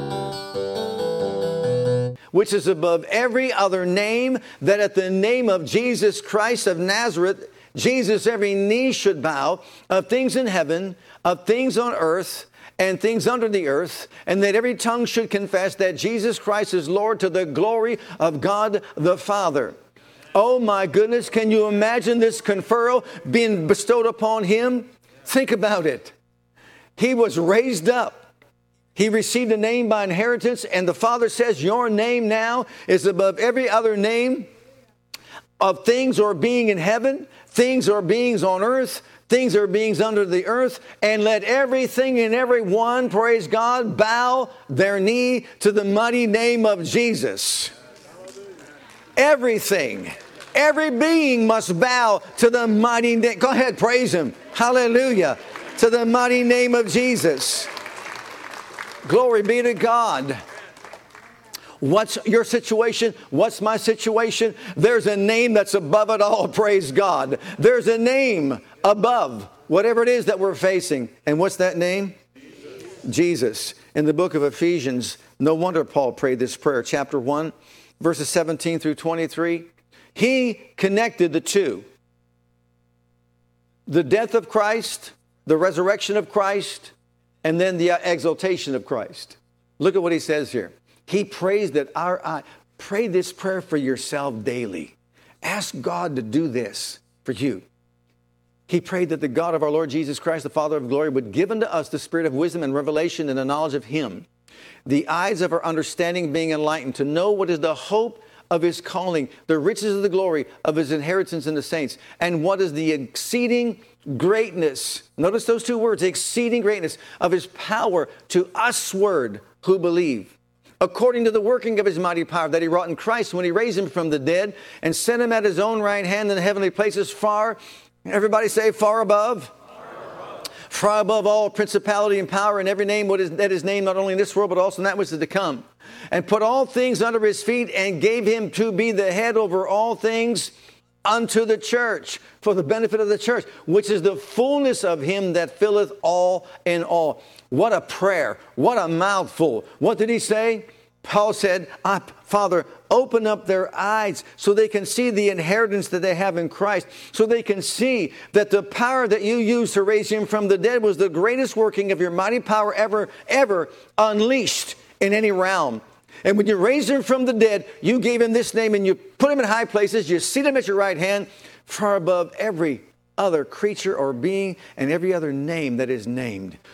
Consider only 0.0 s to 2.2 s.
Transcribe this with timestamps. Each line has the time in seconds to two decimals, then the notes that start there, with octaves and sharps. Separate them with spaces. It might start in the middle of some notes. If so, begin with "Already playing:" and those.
Already playing: C#2 G4
0.11 G3
0.32 D4
0.54 G2
0.75 A3
0.99 E3
1.20 G2
1.42 E3
1.64 B2
1.85 B2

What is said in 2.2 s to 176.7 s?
which is above every other name, that at the name of Jesus Christ of Nazareth, Jesus, every knee should bow of things in heaven, of things on earth, and things under the earth, and that every tongue should confess that Jesus Christ is Lord to the glory of God the Father. Oh my goodness, can you imagine this conferral being bestowed upon him? Think about it. He was raised up he received a name by inheritance, and the Father says, Your name now is above every other name of things or being in heaven, things or beings on earth, things or beings under the earth, and let everything and everyone, praise God, bow their knee to the mighty name of Jesus. Everything, every being must bow to the mighty name. Go ahead, praise Him. Hallelujah. To the mighty name of Jesus. Glory be to God. What's your situation? What's my situation? There's a name that's above it all. Praise God. There's a name above whatever it is that we're facing. And what's that name? Jesus. Jesus. In the book of Ephesians, no wonder Paul prayed this prayer, chapter 1, verses 17 through 23. He connected the two the death of Christ, the resurrection of Christ, and then the exaltation of Christ. Look at what he says here. He prays that our eye, pray this prayer for yourself daily. Ask God to do this for you. he prayed that the God of our Lord Jesus Christ, the Father of glory, would give unto us the spirit of wisdom and revelation and the knowledge of him, the eyes of our understanding being enlightened, to know what is the hope of his calling, the riches of the glory of his inheritance in the saints, and what is the exceeding greatness. Notice those two words exceeding greatness of his power to usward who believe. According to the working of his mighty power that he wrought in Christ when he raised him from the dead and sent him at his own right hand in the heavenly places, far, everybody say, far above far above all principality and power and every name that is named not only in this world but also in that which is to come, and put all things under his feet and gave him to be the head over all things unto the church for the benefit of the church, which is the fullness of him that filleth all in all. What a prayer. What a mouthful. What did he say? Paul said, ah, Father, open up their eyes so they can see the inheritance that they have in Christ, so they can see that the power that you used to raise him from the dead was the greatest working of your mighty power ever, ever unleashed in any realm. And when you raised him from the dead, you gave him this name and you put him in high places, you seat him at your right hand, far above every other creature or being and every other name that is named.